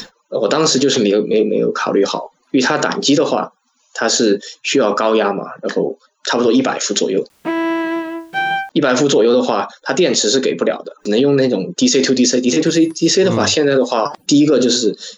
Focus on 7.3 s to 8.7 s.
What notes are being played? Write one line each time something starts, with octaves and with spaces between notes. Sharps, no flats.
E4
G5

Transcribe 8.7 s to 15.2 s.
一百伏左右的话，它电池是给不了的，能用那种 DC to DC，DC to CDC 的话，现在的话，第一个就是